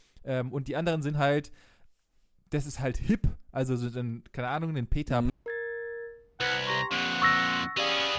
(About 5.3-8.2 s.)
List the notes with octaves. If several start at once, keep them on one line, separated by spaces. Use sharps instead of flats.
A#4 G#6 A6
C2 B4 F#5 G#6 B6
G4 A#5 C6 C#6
F2 A#2 F#5
C#6 E6 A6 A#6
B3 C#4 G4 G#4 D5 F5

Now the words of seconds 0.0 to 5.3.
Ähm, und die anderen sind halt, das ist halt hip. Also so dann, keine Ahnung, einen Peter Mhm.